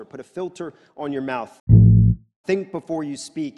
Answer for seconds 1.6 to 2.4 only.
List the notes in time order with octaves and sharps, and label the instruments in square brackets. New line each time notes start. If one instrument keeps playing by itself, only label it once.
[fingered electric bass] A1 A2 F3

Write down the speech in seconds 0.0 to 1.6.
Put a filter on your mouth.